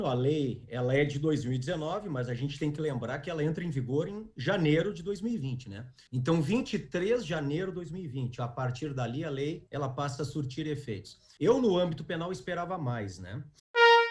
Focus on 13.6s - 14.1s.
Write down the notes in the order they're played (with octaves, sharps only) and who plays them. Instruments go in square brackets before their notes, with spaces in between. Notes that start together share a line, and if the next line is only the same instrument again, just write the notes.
[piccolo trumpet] A#4